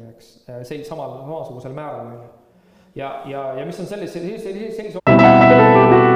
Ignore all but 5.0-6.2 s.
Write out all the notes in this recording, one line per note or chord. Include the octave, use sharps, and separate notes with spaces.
B2 G3 C4 E4 E5
E5
F#5
E5
B4
A4
G4
G4
F#4